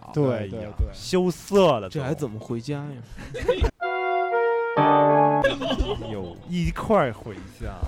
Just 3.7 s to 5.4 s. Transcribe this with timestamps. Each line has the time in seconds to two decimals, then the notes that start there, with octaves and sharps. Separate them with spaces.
3.82 F#4 B4 F5
4.31 A#4
4.76 D3 C#4 D4 G4 D5 D#5
5.09 A3 G#5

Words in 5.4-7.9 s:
有一块儿回家？